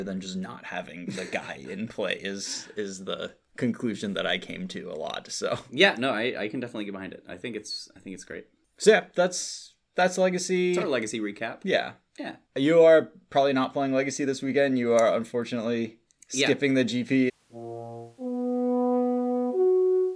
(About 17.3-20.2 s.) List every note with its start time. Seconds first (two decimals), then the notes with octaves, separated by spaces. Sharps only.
17.52 A#2
18.19 B3
19.53 F#4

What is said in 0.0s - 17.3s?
than just not having the guy in play is is the conclusion that I came to a lot. So Yeah, no, I, I can definitely get behind it. I think it's I think it's great. So yeah, that's that's legacy. It's our legacy recap. Yeah, Yeah. you are probably not playing legacy this weekend. You are unfortunately Yeah. skipping the GP